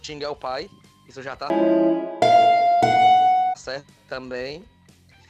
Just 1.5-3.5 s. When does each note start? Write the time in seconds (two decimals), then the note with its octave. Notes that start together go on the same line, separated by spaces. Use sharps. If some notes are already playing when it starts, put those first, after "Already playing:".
Already playing: F3 G#3 C#4 E4
2.22 F5
2.82 F#5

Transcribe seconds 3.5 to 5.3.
certo também.